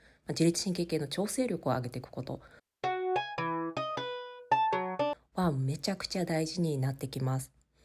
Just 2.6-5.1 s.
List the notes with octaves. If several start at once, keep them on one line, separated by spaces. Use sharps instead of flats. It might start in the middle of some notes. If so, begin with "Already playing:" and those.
F#4
G#5
E3
D#5
B4
A5
F#3
D4